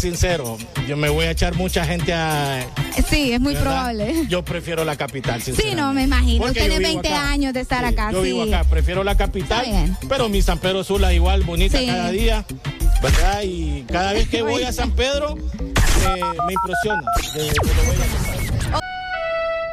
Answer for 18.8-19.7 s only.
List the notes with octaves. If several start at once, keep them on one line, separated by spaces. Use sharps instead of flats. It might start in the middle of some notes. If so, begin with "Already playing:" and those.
Already playing: F#5
E5